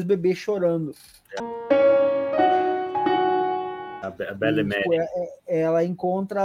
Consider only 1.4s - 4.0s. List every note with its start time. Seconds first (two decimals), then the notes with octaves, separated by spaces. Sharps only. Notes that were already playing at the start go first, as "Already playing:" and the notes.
Already playing: A#3
1.70 C#4 C#5
2.33 D#5
2.38 F#4 F#5
2.95 G#5
3.06 F#4 F#5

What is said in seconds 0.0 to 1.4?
bebês chorando. É